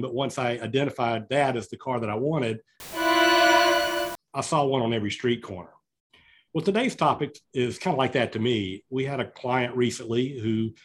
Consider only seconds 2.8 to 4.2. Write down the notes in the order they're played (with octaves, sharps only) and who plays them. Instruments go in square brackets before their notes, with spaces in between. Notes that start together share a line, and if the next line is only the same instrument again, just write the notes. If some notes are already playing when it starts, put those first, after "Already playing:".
[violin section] E4 F4 D5 F#6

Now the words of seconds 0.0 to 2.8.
But once I identified that as the car that I wanted,